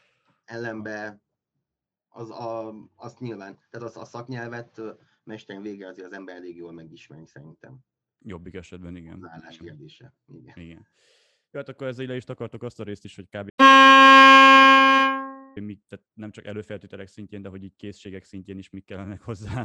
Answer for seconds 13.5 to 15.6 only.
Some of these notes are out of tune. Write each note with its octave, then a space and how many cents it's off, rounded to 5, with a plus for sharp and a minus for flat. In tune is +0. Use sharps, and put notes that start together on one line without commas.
C4 +45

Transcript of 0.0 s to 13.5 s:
ellenbe az a, azt nyilván, tehát az a szaknyelvet mesteren végre azért az ember elég jól megismeri szerintem. Jobbik esetben, igen. Az állás kérdése. Igen. igen. Jó, hát akkor ezzel is akartok azt a részt is, hogy kb.